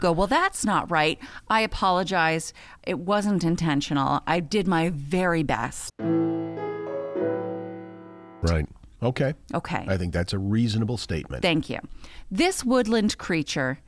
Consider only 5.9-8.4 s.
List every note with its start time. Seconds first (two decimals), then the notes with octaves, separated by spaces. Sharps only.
5.99 A2 E3
6.57 G#4
6.87 C#5
7.15 A2 F#3 B4